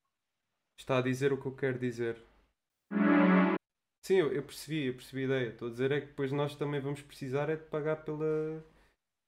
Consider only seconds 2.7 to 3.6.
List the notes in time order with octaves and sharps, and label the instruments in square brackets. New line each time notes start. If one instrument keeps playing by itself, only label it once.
[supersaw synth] F#3 G#3 C#4 D4 E4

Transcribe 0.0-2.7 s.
Está a dizer o que eu quero dizer.